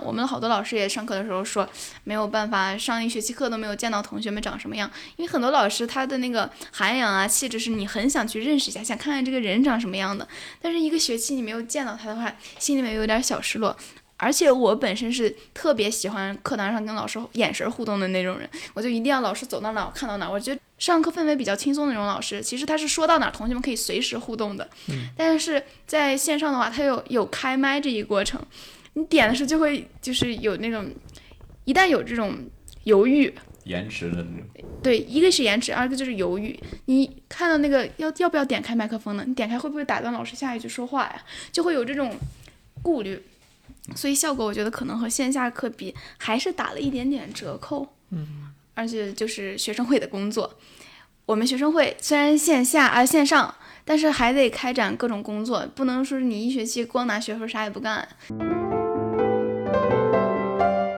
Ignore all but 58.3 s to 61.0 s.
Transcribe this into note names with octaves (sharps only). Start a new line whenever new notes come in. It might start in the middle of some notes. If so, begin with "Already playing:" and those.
Already playing: A2
E4
F3 F4
G4
F3 F4 A4
A2
A4
A2 G4 B4
A2
G3 D5
C5
B4
B2 A4 C5
G3 C5 E5
G3
G3 D5 F5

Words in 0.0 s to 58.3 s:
我们好多老师也上课的时候说，没有办法上一学期课都没有见到同学们长什么样，因为很多老师他的那个涵养啊、气质是你很想去认识一下，想看看这个人长什么样的。但是一个学期你没有见到他的话，心里面有点小失落。而且我本身是特别喜欢课堂上跟老师眼神互动的那种人，我就一定要老师走到哪我看到哪。我觉得上课氛围比较轻松的那种老师，其实他是说到哪儿同学们可以随时互动的。但是在线上的话，他有有开麦这一过程，你点的时候就会就是有那种，一旦有这种犹豫，延迟的那种，对，一个是延迟，二个就是犹豫。你看到那个要要不要点开麦克风呢？你点开会不会打断老师下一句说话呀？就会有这种顾虑，所以效果我觉得可能和线下课比还是打了一点点折扣。嗯，而且就是学生会的工作，我们学生会虽然线下啊线上，但是还得开展各种工作，不能说是你一学期光拿学分啥也不干，